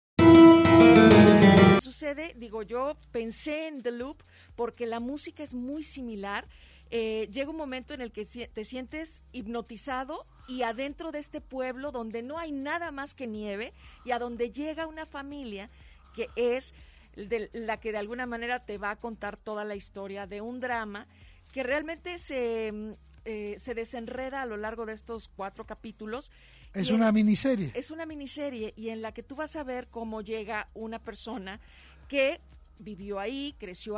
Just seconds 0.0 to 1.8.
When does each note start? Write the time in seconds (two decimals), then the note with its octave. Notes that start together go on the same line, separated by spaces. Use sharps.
0.19 A#2 E4
0.35 E4
0.65 A#2 E4
0.80 A#3
0.95 A3
1.11 A#2 G#3
1.27 G#3
1.42 G3
1.57 A#2 G3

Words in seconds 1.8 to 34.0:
sucede, digo, yo pensé en The Loop porque la música es muy similar eh, llega un momento en el que te sientes hipnotizado y adentro de este pueblo donde no hay nada más que nieve y a donde llega una familia que es de la que de alguna manera te va a contar toda la historia de un drama que realmente se, mm, eh, se desenreda a lo largo de estos cuatro capítulos. Es una miniserie. Es una miniserie y en la que tú vas a ver cómo llega una persona que vivió ahí, creció